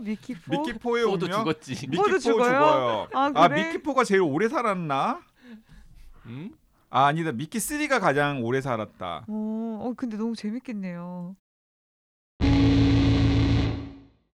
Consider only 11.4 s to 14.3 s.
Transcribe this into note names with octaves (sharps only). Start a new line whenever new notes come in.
D#1 A1 C#4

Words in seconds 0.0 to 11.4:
미키 4? 미키 Four의 Four도 운명. 죽었지. 미키 Four도 Four 죽어요? 죽어요. 아, 아 그래? 미키 포가 제일 오래 살았나? 음? 아 아니다 미키 3가 가장 오래 살았다. 어, 어, 근데 너무 재밌겠네요.